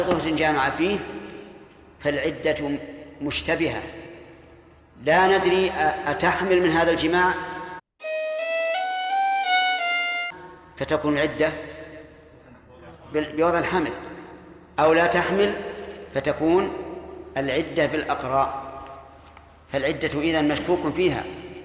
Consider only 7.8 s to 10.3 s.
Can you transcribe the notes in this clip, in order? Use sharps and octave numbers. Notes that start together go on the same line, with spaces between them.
D#5
E5
F#5
G5
F#5
F5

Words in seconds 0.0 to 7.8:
طهر جامع فيه فالعدة مشتبهة. لا ندري أتحمل من هذا الجماع؟